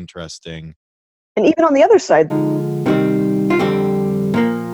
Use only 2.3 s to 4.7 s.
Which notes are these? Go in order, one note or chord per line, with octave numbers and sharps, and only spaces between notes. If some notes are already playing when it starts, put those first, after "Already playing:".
Already playing: D3 F3 G#3 D#4
C3 D#3 G3 C4
F4
F2 D3 G3 C4 G4
A#2 F3 A#3